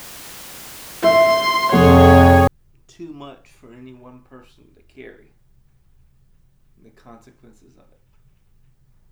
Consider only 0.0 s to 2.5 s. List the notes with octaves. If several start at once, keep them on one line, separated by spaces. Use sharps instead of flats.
E5 C6
F1 F2 G#4 A4 C#5 F#5